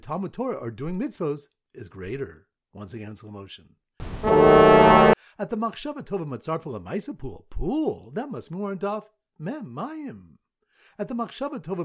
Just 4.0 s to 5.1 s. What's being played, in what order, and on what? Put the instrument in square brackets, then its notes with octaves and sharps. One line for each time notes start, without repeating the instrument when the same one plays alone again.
[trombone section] D#2 D#3 F#3 A3